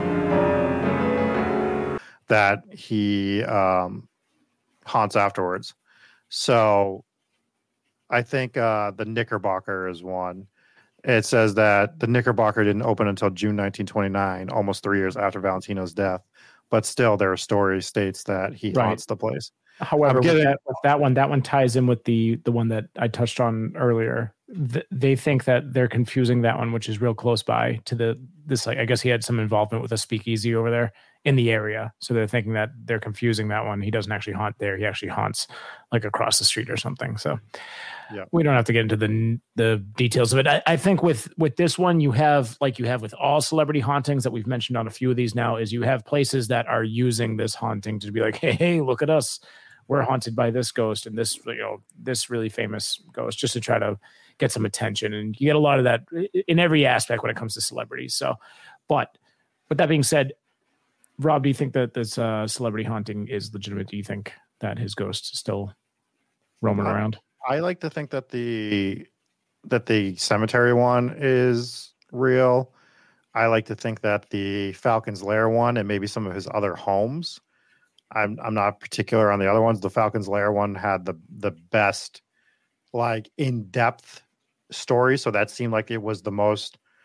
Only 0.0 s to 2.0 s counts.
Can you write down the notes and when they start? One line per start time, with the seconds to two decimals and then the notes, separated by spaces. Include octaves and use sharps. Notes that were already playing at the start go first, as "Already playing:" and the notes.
Already playing: G#1 F#2 D3 F3 G#3 F5
0.30 F1 F2 C#3 F#3 D5
0.83 F#2 C#3 F#3 A3
1.00 B4
1.17 G#4
1.34 D2 C#3 G#3 F#4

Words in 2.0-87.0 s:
that he um haunts afterwards. So i think uh the knickerbocker is one. It says that the knickerbocker didn't open until june 1929 almost three years after valentino's death but still there are stories states that he Right. haunts the place However, with that, with that one, that one ties in with the the one that I touched on earlier. Th- they think that they're confusing that one, which is real close by to the this. Like, I guess he had some involvement with a speakeasy over there in the area, so they're thinking that they're confusing that one. He doesn't actually haunt there; he actually haunts like across the street or something. So, Yeah. we don't have to get into the the details of it. I, I think with with this one, you have like you have with all celebrity hauntings that we've mentioned on a few of these now, is you have places that are using this haunting to be like, hey, hey, look at us we're haunted by this ghost and this you know this really famous ghost just to try to get some attention and you get a lot of that in every aspect when it comes to celebrities so but with that being said rob do you think that this uh, celebrity haunting is legitimate do you think that his ghost is still roaming Uh, around I like to think that the that the cemetery one is real. I like to think that the Falcon's Lair one and maybe some of his other homes. I'm I'm not particular on the other ones. The Falcon's Lair one had the the best like in-depth story, so that seemed like it was the most